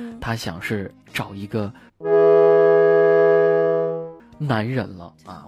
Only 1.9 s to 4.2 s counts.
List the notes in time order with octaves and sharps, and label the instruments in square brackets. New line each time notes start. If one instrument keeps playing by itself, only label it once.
[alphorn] E3 [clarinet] G#4